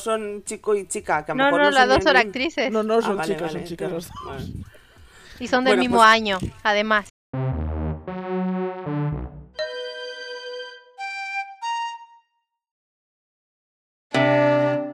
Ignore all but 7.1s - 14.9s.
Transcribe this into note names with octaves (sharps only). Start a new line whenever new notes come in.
C3
D#2
F#3
D3
B1
B4 D#5 G6
G5
A#5
C3 D4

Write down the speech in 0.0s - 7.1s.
son chico y chica. Que a lo No, mejor no, las son dos son actrices No, no, son Ah, vale, chicas, son vale, chicas claro. las dos. Vale. y son del Bueno, mismo pues- año, además.